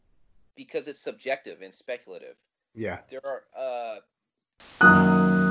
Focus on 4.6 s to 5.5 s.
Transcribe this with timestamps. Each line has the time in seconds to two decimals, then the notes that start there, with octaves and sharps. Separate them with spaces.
4.81 F#2 D#3 F#3 A#3 C#4 D#6 F#6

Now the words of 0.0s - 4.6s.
because it's subjective and speculative. Yeah. There are uh